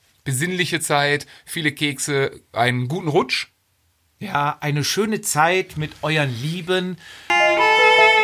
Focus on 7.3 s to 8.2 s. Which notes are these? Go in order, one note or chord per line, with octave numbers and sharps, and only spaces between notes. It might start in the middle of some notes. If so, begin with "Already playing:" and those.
Already playing: F4 G#5
D#5
A4 B5
B4
E5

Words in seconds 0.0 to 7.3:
besinnliche Zeit, viele Kekse, einen guten Rutsch. Ja, eine schöne Zeit mit euren Lieben,